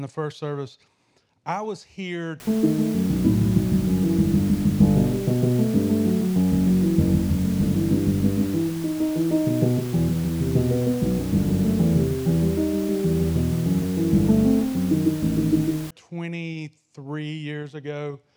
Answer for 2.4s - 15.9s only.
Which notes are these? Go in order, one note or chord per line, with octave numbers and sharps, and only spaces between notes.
A3
D#3
A3
F#2
B1
A2
B1
B1
G1
F#2
E3
G1
G1
G1
G1
G1
B2
G3
B2
B2
A3
G2
A3
F#3
F#3
F#2
F#1
F#3
E3
F#1
F#1
F#1
A3
G1
E3
G2
G1
G2
G2
E3
E3
D#4
D#4
E3
D#4
B2
B2
B2
E2
E2
E2
C3
B2
B3
B3
B1
F#2
G1
F#2
A3
E2
C3
C3
E2
G3
D#4
G3
G3
E2
E2
B2
E2
F#2
F#2
E3
G1
A3
C4
C4
F#2
D#3
D#3
A1
D#3
D#3
D#3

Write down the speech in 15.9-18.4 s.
23 years ago